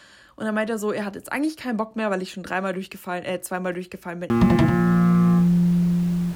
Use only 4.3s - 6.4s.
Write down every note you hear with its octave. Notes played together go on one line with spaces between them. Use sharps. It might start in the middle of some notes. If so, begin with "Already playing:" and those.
Already playing: A#2
F#3
F3
E3
F3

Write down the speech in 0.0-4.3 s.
Und dann meint er so, er hat jetzt eigentlich keinen Bock mehr, weil ich schon dreimal durchgefallen, äh, zweimal durchgefallen bin.